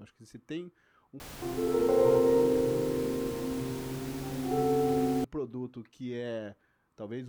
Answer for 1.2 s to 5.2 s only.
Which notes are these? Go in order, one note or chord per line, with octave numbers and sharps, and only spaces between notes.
C3 F4
A4
A4
A#3 A#4
C5
C3 A#4
D#3
C3
A#3
C3
C3
C#3
C4
F#4
C#3 A4
C4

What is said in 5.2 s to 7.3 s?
produto que é talvez